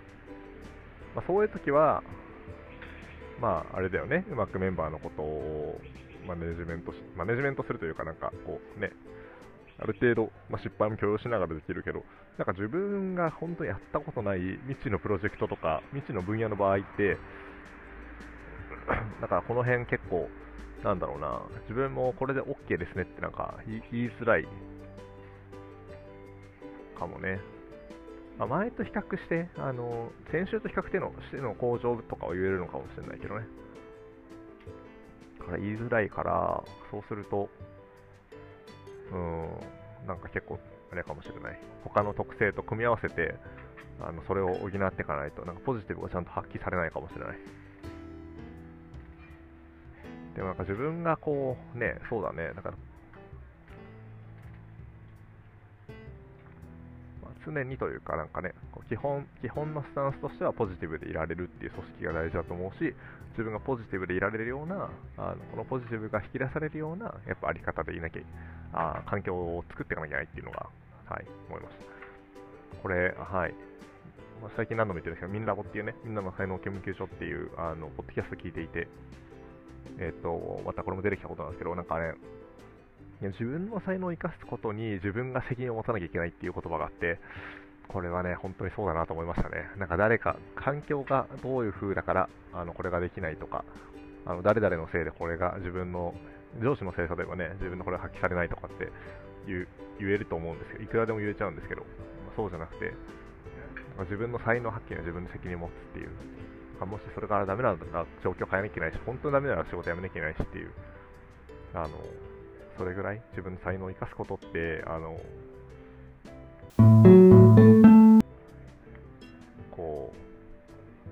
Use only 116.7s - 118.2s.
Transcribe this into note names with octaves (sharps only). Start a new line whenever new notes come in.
A2
F#3
A2
A3
A3